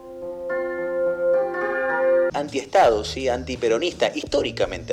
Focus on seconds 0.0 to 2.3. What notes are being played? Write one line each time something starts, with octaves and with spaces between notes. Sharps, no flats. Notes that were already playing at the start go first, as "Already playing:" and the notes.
Already playing: C4 F4
F3
C4 F4
F3
F3
F4 G4
F4
C4 G4
F3 A#4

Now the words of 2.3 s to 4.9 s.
antiestado, ¿sí? antiperonista, históricamente